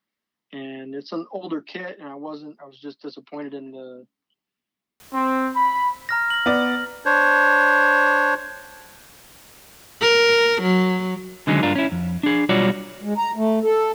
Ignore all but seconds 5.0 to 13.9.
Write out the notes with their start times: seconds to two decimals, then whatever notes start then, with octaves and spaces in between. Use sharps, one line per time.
5.13 C4
5.54 B5
6.09 A#5 F6 A#6
6.30 A#6 F#7
6.46 B3 D5
7.05 D4 C5 C#5
10.01 A#4
10.62 F#3
11.47 D3 D#3 F#3 G#3 C#4
11.63 G2 D4 F4 A#4
11.76 C#4 E4
11.92 F2
12.23 D4 G#4
12.49 B1 G3 F4 F#4 C#5 D5
13.03 G#3
13.18 A#5
13.36 A3
13.63 A4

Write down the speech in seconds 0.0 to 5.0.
And it's an older kit, and I wasn't, I was just disappointed in the,